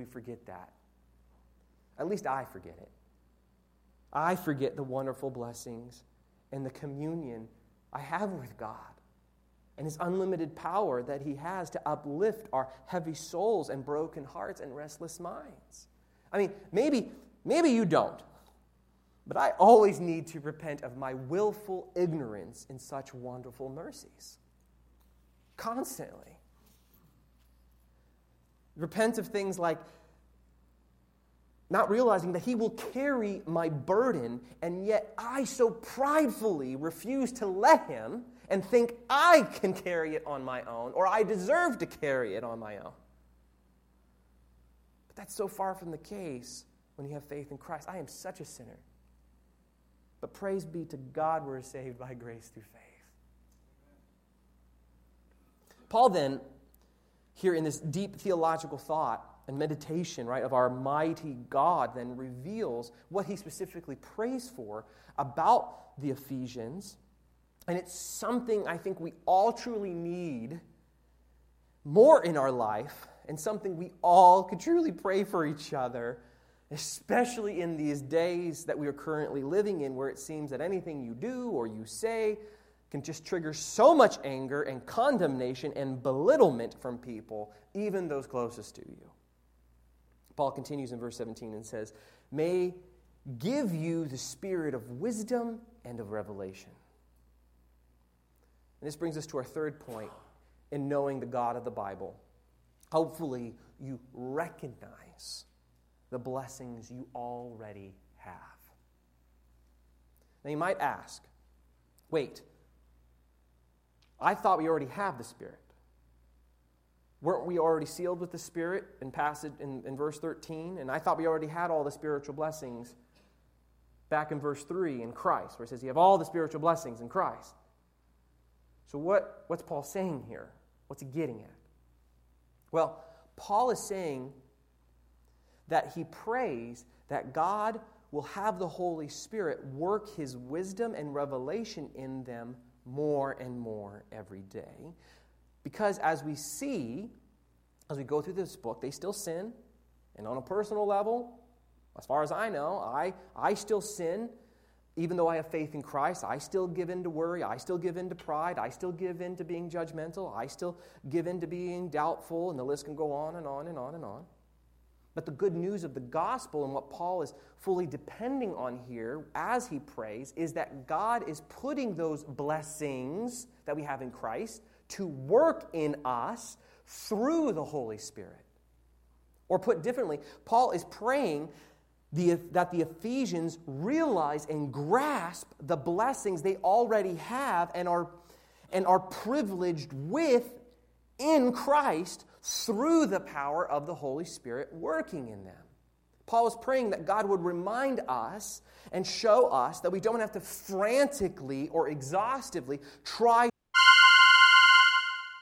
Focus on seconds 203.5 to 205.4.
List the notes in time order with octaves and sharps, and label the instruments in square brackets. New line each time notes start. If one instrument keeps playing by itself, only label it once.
[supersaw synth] C6 F6 F#6